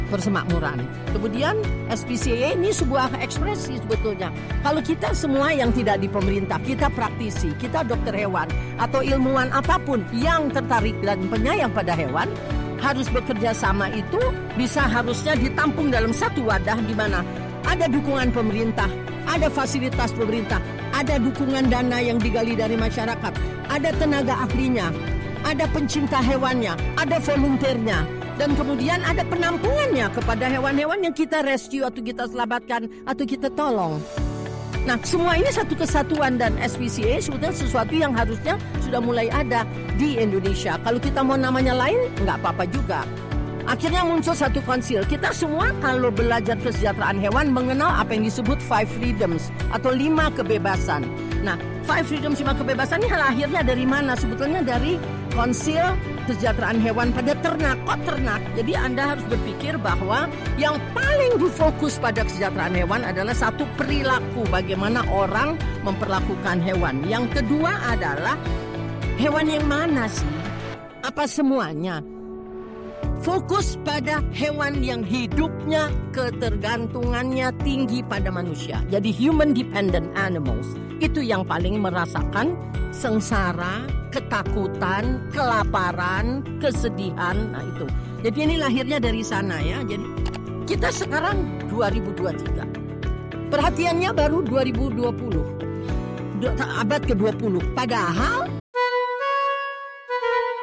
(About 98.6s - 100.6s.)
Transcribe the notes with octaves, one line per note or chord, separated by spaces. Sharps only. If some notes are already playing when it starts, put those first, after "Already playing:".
B4
C#5
B4
A#4
B4